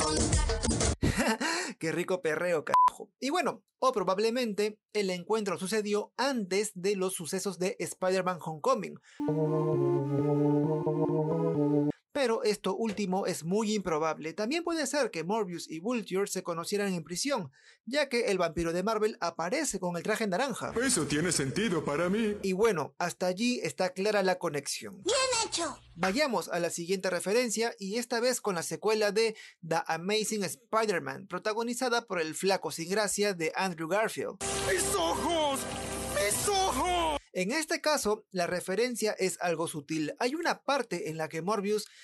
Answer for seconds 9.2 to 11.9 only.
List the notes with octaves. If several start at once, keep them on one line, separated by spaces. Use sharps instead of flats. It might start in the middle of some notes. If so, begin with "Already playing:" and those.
Already playing: D4
D#3
F4
C#3 D4
G#4
D3
D4
D#3 F4
D#3
D4
D#3
G#4
E3
D3 D4